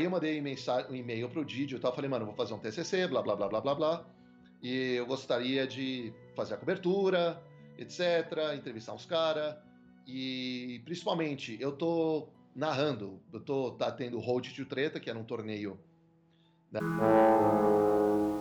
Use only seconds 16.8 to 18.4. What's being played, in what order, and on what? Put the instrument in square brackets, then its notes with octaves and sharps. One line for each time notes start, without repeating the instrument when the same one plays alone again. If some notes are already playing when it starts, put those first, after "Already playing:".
Already playing: [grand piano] E3 G#3
[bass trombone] A2
G#2